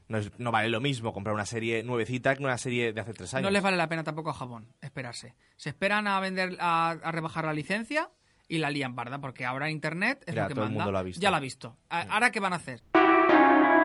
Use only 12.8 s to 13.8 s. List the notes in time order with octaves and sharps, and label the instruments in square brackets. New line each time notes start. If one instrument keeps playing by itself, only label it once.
[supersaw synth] E4 F#4 [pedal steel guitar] G4
[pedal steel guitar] C#4 [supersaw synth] D#4 F4
[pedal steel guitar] E4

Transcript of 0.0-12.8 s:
No, es- no vale lo mismo comprar una serie nuevecita que una serie de hace tres años. No les vale la pena tampoco a Japón esperarse. Se esperan a vender, a, a rebajar la licencia y la lían parda, porque ahora Internet es lo que todo el manda. mundo lo ha visto. Ya lo ha visto. A- ¿Ahora qué van a hacer?